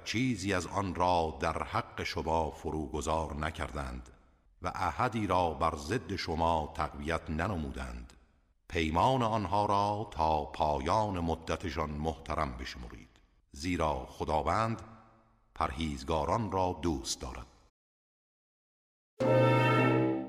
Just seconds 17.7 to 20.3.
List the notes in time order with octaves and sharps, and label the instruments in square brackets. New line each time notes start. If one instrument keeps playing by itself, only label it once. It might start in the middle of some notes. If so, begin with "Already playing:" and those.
[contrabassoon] A1 [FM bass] B2 [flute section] D#4 A4 [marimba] C5
[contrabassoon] C2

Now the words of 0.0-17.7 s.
چیزی از آن را در حق شما فروگذار نکردند و عهدی را بر ضد شما تقویت ننمودند پیمان آنها را تا پایان مدتشان محترم بشمرید. زیرا خداوند پرهیزگاران را دوست دارد.